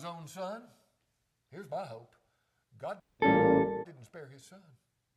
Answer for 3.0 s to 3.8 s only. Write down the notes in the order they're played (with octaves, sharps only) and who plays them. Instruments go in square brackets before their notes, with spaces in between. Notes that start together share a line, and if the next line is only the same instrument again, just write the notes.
[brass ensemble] A1 A#2 A#4 [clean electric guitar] G3 C#4 A4